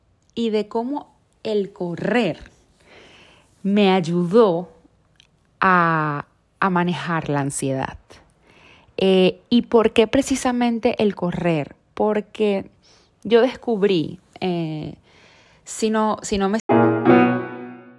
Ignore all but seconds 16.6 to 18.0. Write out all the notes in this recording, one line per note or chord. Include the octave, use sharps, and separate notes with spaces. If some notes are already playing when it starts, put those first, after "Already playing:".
A#2 A#3 E4 G#4
B2 F#3 B3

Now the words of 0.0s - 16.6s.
y de cómo el correr me ayudó a, manejar la ansiedad. Eh, ¿Y por qué precisamente el correr? Porque yo descubrí, eh, si, no, si no me